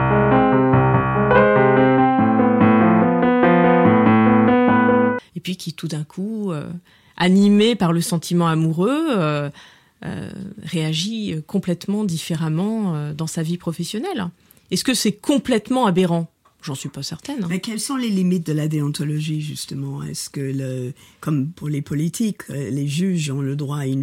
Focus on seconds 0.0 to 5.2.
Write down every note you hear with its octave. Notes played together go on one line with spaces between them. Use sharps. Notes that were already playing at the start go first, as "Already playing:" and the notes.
Already playing: C2
G#3
C4
C3
C2
C2
G#3
B4
G#3 C5
C3
C4
C4
A2
B3
A2
F3
B3
B3
F3
B3
A2
A2
B3
B3
A2 B4
B3